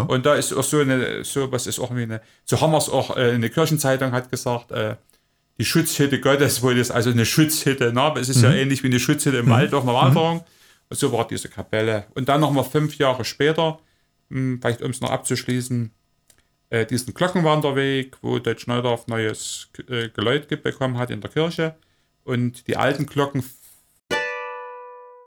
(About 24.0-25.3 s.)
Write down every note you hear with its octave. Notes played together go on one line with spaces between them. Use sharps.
B4 D5 A5